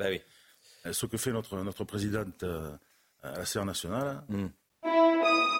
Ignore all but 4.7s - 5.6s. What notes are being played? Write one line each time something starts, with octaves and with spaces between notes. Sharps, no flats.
E4
D#6